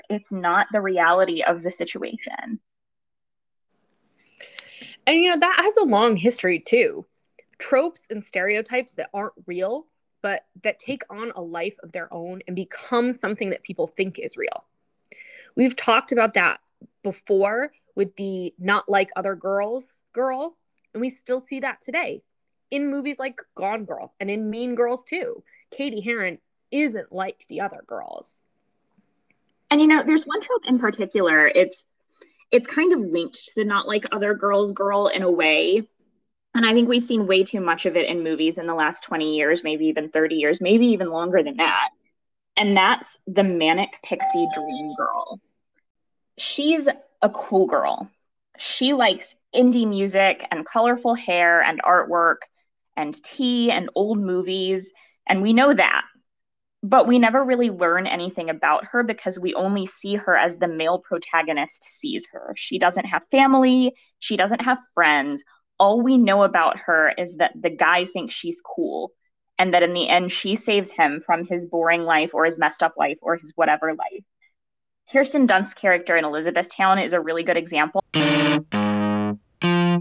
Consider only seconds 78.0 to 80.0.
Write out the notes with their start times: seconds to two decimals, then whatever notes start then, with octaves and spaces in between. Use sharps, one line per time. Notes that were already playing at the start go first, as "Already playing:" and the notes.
78.15 D#3 D4
78.74 G#2
79.64 F3